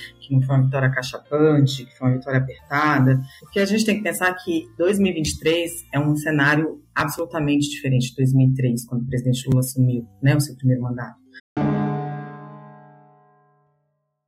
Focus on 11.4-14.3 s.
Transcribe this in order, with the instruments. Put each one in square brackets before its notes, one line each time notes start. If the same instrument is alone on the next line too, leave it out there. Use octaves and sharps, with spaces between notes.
[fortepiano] D3 G#3